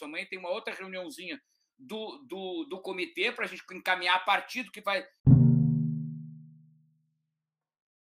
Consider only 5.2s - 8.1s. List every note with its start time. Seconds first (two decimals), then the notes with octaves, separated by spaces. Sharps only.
5.27 C3 D#3 A#3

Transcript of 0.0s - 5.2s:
Amanhã tem uma outra reuniãozinha do, do, do comitê para a gente encaminhar a partir do que vai